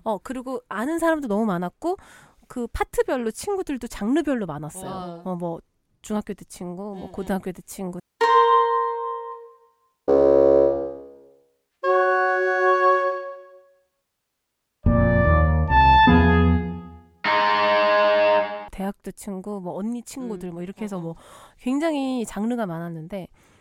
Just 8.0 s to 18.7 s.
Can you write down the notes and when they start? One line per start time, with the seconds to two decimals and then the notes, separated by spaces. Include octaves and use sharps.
8.21 A#4 C5
10.08 C#2
11.84 F#4 C#5
14.86 F#1 F2 A#2 D5
15.25 D#2
15.70 C2 A5
16.07 E2 F3 B3 G#4
17.25 G#3 D#4